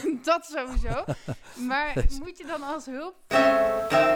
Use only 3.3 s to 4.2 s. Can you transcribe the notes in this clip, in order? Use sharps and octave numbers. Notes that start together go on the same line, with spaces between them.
G#3 A3 C4 C#4 E5
F2 D#3 C4 E5